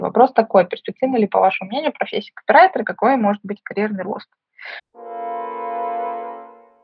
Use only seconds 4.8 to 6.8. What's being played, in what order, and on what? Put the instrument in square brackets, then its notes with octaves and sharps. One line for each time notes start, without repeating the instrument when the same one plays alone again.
[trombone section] A#3 C#4 F4 G4 A4 B4